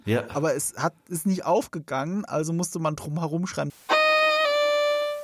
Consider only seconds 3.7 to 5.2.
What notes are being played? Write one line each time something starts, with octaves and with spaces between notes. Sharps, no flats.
D#5
D5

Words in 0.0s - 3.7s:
Ja. Aber es hat ist nicht aufgegangen, also musste man drum herum schreiben.